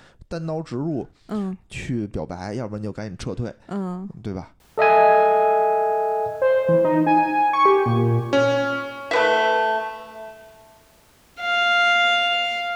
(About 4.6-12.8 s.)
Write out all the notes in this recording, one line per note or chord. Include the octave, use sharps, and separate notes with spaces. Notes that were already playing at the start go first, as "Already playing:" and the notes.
A4 D#5 E5 G#5
C5
E3
D#4
G#5
C#6
G4
A#2
C#4
A3 B4 E5
F5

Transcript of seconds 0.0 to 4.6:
单刀直入嗯去表白，要不然就赶紧撤退，嗯对吧？